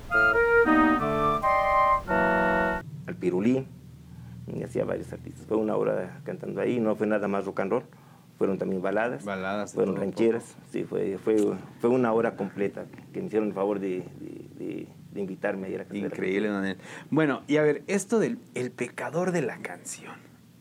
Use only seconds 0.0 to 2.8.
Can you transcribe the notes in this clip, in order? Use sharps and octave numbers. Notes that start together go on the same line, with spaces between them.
A2 F5 D#6 F6
A#4
G3 A#3 B3 D#4
D3 A3 D6
D5 D#5 G5 C6
E3 F#3 A#3 F#4 A#4 A5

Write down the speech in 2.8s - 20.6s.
al Pirulí, y hacía varios artistas. Fue una hora cantando ahí, no fue nada más rock and roll, fueron también baladas, Baladas fueron rancheras, sí, fue, fue, fue una hora completa que me hicieron el favor de, de- de- de invitarme a ir a la Casa la Increíble, Daniel. Bueno, y a ver, esto del el pecador de la canción.